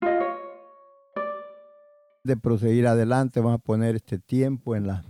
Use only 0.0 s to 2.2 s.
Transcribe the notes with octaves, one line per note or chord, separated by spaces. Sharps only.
F4 D#5
C#5
D5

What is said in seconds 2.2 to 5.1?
de proseguir adelante, vamos a poner este tiempo en las